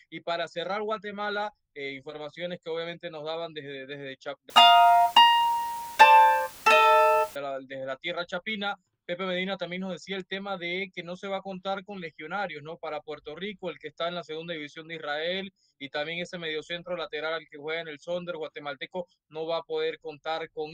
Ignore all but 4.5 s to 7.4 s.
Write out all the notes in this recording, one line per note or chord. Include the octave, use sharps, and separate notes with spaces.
F5 A#5 D#6
A#5
C5 D5 A5
A4 D#5